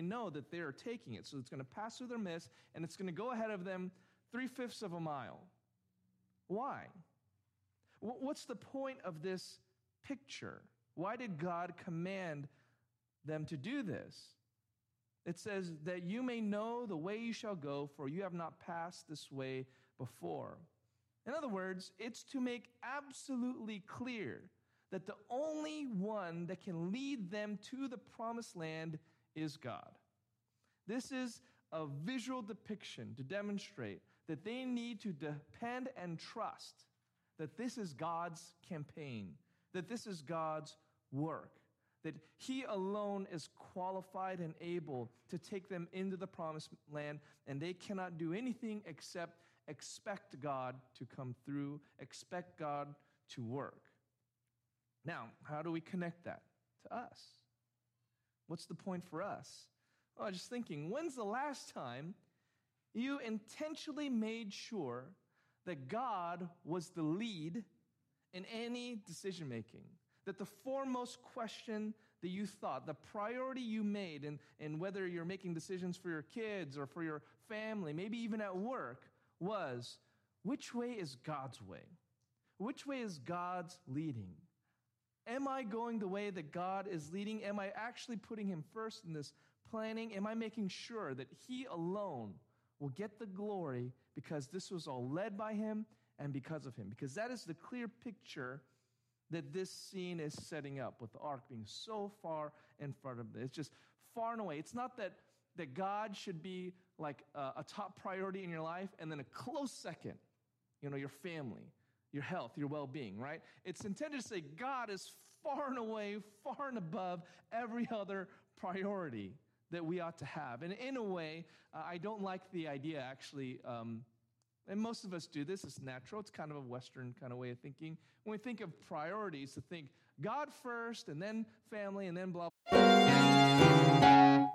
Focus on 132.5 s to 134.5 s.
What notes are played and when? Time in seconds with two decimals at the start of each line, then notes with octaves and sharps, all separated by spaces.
132.72 G3 G#3 B3 F#4 A#4 C5 F5
133.08 C#3
133.58 D#3 E3 G4 B4
134.02 C#3 C#4 F#5 G#5